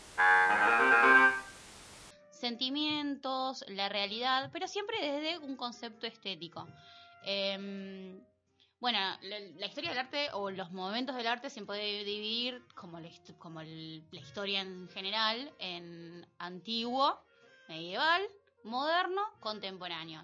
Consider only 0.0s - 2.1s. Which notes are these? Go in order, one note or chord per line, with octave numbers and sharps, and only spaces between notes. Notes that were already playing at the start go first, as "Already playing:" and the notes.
F#2
G#2
F#2
G#2
A#2
C3
A#2
C3
C3